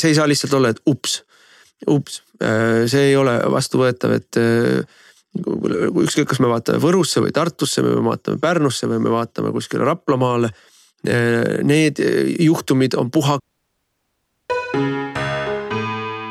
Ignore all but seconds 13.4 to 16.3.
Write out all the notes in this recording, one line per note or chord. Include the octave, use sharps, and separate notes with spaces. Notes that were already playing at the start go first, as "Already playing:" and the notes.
B4
C#3
C#2
G#3
A2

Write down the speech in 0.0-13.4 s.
see ei saa lihtsalt olla, et ups, ups, eh, see ei ole vastuvõetav, et ükskõik, kas me vaatame Võrusse või Tartusse või me vaatame Pärnusse või me vaatame kuskile Raplamaale need äh, juhtumid on puha